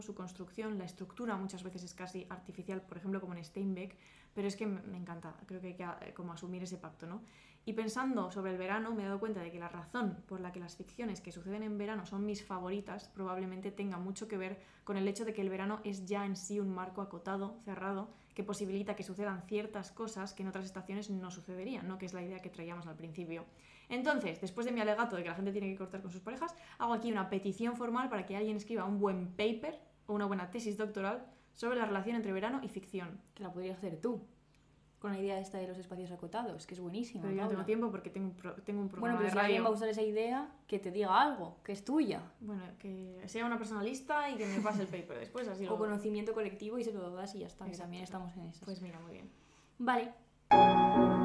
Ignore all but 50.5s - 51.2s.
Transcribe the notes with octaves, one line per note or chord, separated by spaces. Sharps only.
E2 B2 F#3 G#5
E2 B2 F#3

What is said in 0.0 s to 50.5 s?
Su construcción, la estructura muchas veces es casi artificial, por ejemplo, como en Steinbeck, pero es que me encanta, creo que hay que eh, como asumir ese pacto, ¿no? Y pensando sobre el verano, me he dado cuenta de que la razón por la que las ficciones que suceden en verano son mis favoritas probablemente tenga mucho que ver con el hecho de que el verano es ya en sí un marco acotado, cerrado, que posibilita que sucedan ciertas cosas que en otras estaciones no sucederían, ¿no? que es la idea que traíamos al principio. Entonces, después de mi alegato de que la gente tiene que cortar con sus parejas, hago aquí una petición formal para que alguien escriba un buen paper o una buena tesis doctoral sobre la relación entre verano y ficción. Que la podrías hacer tú. Con la idea esta de los espacios acotados, que es buenísima. Pero yo no tengo tiempo porque tengo un, pro- tengo un programa Bueno, pero si alguien va a usar esa idea, que te diga algo, que es tuya. Bueno, que sea una persona lista y que me pase el paper después, así lo... O conocimiento colectivo y se lo das y ya está. que también estamos en eso. Pues mira, muy bien. Vale.